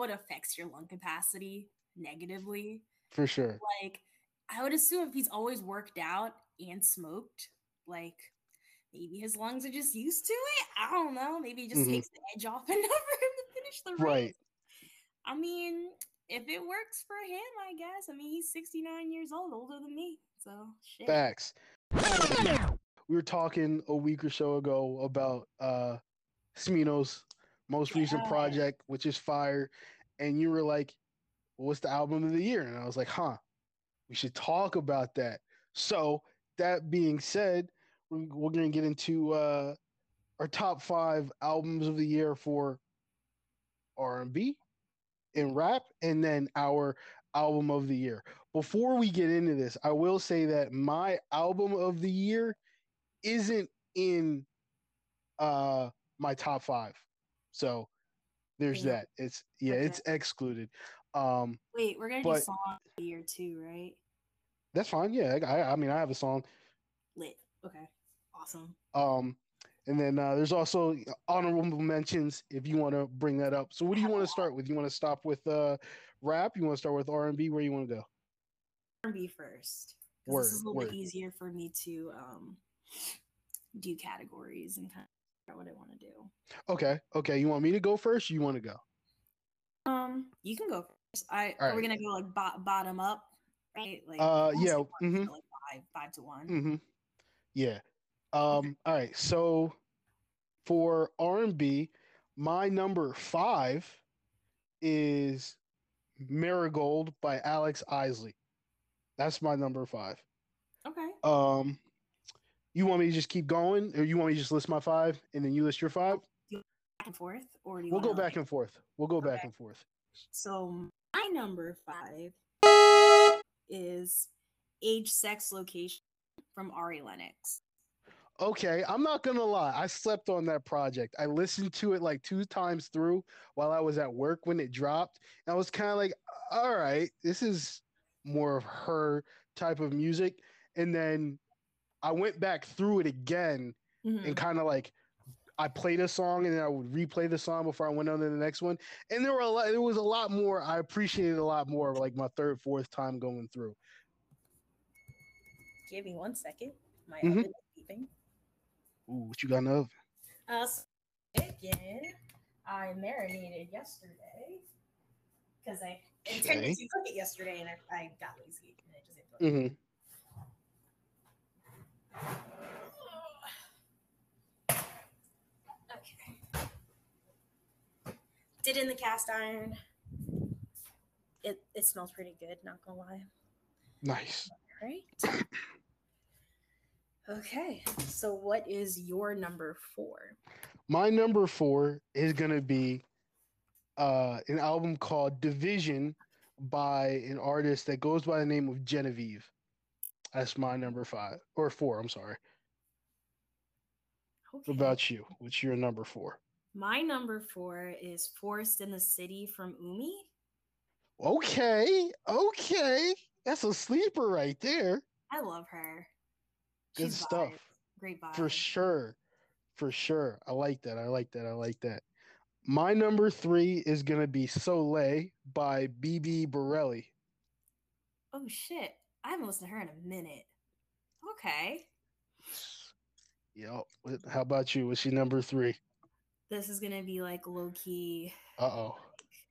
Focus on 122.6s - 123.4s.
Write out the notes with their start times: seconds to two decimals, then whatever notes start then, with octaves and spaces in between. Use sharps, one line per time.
122.63 G#4 E5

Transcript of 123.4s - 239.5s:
is age, sex, location from Ari Lennox. Okay, I'm not gonna lie. I slept on that project. I listened to it like two times through while I was at work when it dropped. And I was kind of like, all right, this is more of her type of music. And then I went back through it again mm-hmm. and kind of like I played a song and then I would replay the song before I went on to the next one. And there were a lot, there was a lot more. I appreciated a lot more like my third, fourth time going through. Give me one second. My mm-hmm. oven is beeping. Ooh, what you got in the oven? Uh, chicken. I marinated yesterday because I intended okay. to cook it yesterday and I, I got lazy and I just didn't mm-hmm. Did in the cast iron. It it smells pretty good, not gonna lie. Nice. Right. Okay. So what is your number four? My number four is gonna be uh an album called Division by an artist that goes by the name of Genevieve. That's my number five or four, I'm sorry. Okay. What about you? What's your number four? My number four is Forest in the City from Umi. Okay, okay, that's a sleeper right there. I love her. Good She's stuff. vibes. Great vibe. For sure. For sure. I like that. I like that. I like that. My number three is going to be Soleil by BB Borelli. Oh shit. I haven't listened to her in a minute. Okay. What- how about you? Was she number three? This is gonna be like low key. Uh oh.